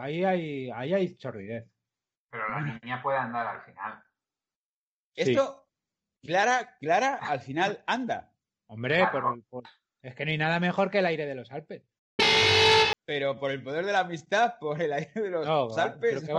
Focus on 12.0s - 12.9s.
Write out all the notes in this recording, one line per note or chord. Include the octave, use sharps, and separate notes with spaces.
A4 G#5